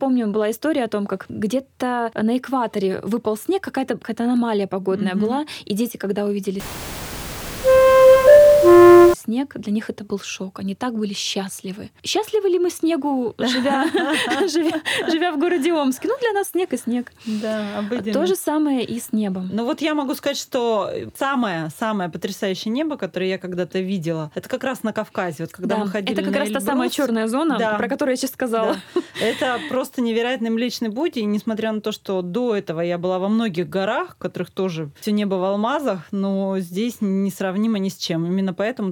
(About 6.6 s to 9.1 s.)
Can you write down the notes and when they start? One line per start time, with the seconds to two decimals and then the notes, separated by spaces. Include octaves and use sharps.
7.65 C5
8.27 D5
8.63 F4